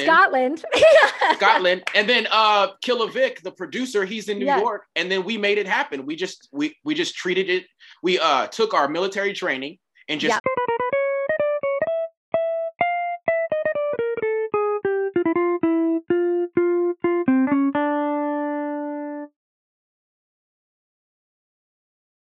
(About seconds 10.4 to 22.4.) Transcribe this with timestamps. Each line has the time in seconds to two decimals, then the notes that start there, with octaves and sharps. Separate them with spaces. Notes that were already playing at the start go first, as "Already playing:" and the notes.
10.46 C5
10.57 B4
10.68 A#4
10.80 B4
10.93 C#5
11.29 D#5
11.40 D5
11.63 C#5
11.82 D#5
11.87 E5
12.34 E5
12.81 F5
13.28 E5
13.52 D#5
13.65 D#5
13.75 D5
13.93 B4
13.99 A#4
14.17 A#4
14.22 A4
14.54 G#4
14.85 G4
15.16 F4
15.25 E4
15.36 F4
15.63 E4
16.10 F4
16.57 F4
17.04 F4
17.28 C4
17.47 D4
17.52 C#4
17.75 D4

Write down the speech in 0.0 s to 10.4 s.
In Scotland. Scotland. And then uh Killer Vic, the producer, he's in New York. And then we made it happen. We just we we just treated it, we uh took our military training and just Yeah.